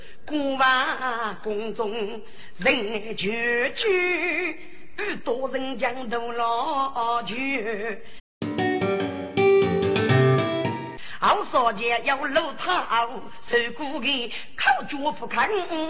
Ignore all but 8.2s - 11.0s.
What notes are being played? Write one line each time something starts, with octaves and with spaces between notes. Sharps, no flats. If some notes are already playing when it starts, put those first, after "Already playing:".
D2
F#4
G3
F#2
G4
F2
G2
A3
C3
E4
A#5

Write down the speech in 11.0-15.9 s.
好少见要露他受苦的口角不看